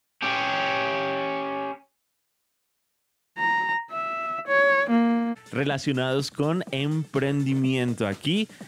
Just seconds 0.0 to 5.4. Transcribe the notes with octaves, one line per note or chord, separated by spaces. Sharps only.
C#4 G4
A#5
E5
C#5
A#3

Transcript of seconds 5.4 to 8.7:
relacionados con emprendimiento aquí